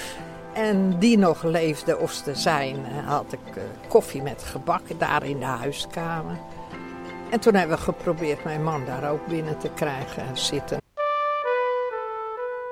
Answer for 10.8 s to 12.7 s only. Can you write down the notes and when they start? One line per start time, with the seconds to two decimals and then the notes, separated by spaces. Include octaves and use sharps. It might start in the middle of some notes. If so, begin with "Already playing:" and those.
10.98 D5
11.44 B4
11.91 A4
12.37 B4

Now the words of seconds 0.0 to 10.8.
en die nog leefden of ze zijn, eh, had ik koffie met gebak daar in de huiskamer. En toen hebben we geprobeerd mijn man daar ook binnen te krijgen en zitten.